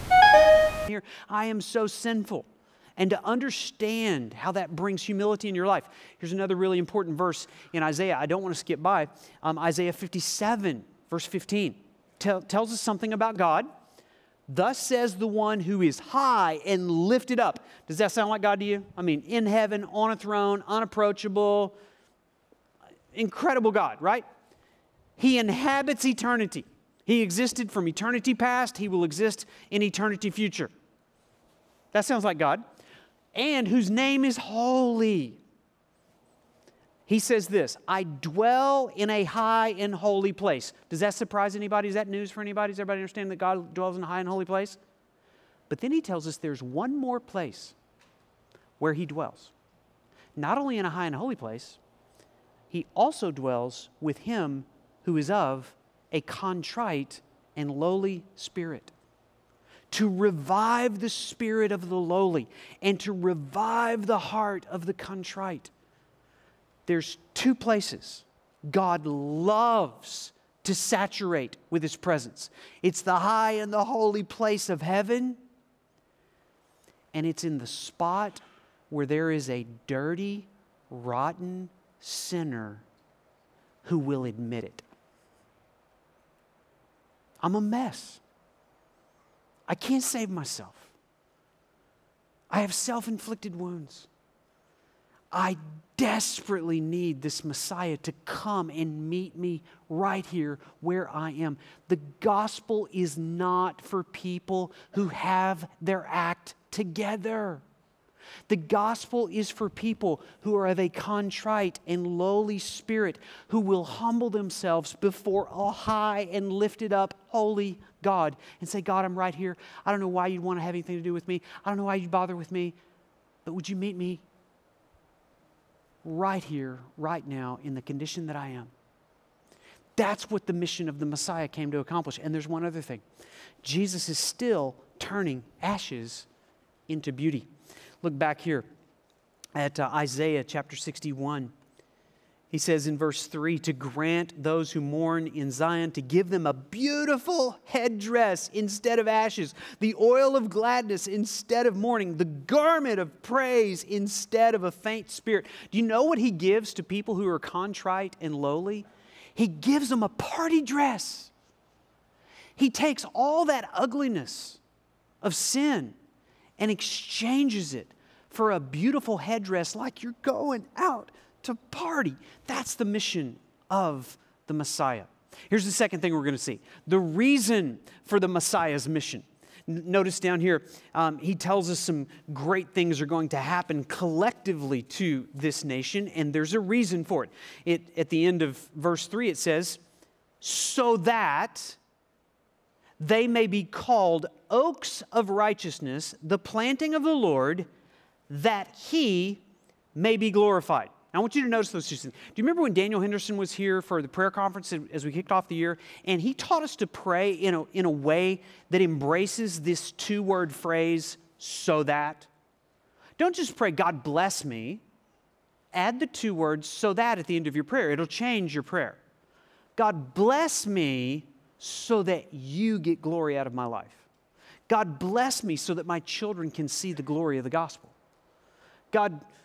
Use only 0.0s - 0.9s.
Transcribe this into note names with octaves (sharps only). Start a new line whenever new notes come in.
F#5
G#5
D#5